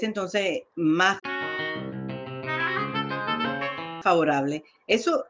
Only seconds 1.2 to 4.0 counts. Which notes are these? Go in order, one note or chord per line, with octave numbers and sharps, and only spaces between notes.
C#4 F#4
D#3
D#3
C2
C2
C3
C3
C3 D#4
C4 E4
F#4
C#2 G#4
C#2 A4
G#3 C5
D#2 A4
A4
C#3 C5
C4 C#5
E3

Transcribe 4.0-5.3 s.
favorable. Eso